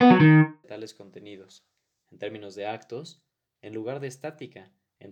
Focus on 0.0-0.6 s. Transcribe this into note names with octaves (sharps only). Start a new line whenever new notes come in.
B3
F#3
D#3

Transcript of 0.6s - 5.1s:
tales contenidos. en términos de actos, en lugar de estática, en